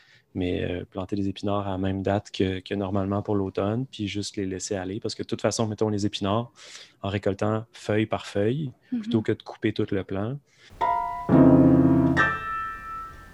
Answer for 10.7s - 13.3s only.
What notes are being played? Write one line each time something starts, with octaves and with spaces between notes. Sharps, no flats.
F5 A#5 B5
F2 C#3 E3 C4 D#4
D6 E6 G6 A6 A#6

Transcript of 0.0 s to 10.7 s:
Mais euh, planter les épinards à la même date que, normalement pour l'automne, puis juste les laisser aller. Parce que de toute façon, mettons les épinards en récoltant feuille par feuille, plutôt mm-hmm. que de couper tout le plant,